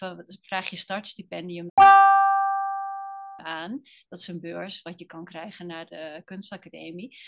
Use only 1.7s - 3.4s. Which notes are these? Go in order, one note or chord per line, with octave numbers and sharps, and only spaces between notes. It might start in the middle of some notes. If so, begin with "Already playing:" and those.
G5 D6 G6